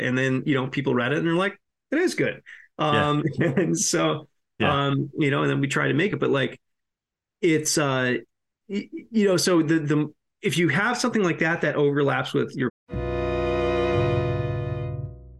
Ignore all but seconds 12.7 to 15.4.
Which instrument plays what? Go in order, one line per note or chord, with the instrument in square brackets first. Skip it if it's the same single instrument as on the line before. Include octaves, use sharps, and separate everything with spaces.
[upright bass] B1 [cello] F#2 F4 [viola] B4 D#5
[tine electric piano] G2 A#2 C#3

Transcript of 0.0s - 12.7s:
And then, you know, people read it and they're like, it is good. Um, and so, Yeah. um, you know, and then we try to make it, but like, it's, uh, you know, so the, the, if you have something like that, that overlaps with your